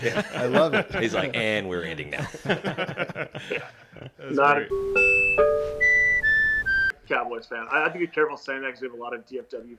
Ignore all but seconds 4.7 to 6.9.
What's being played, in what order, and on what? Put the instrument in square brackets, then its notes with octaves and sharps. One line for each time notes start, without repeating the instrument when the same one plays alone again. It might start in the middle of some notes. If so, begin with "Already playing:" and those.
Already playing: [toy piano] G4
[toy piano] B4 [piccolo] E7
[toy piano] A4 D5
[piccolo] B6
A6
G6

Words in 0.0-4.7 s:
I love it. He's like, and we're ending now. That's Not great.